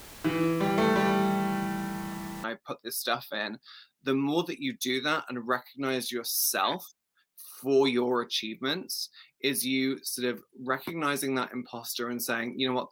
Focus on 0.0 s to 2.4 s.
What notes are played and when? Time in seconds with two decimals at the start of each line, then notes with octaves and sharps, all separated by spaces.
0.24 E3
0.60 G3
0.78 A3
0.96 G3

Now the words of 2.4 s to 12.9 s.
I put this stuff in. The more that you do that and recognize yourself for your achievements, is you sort of recognizing that imposter and saying, you know what,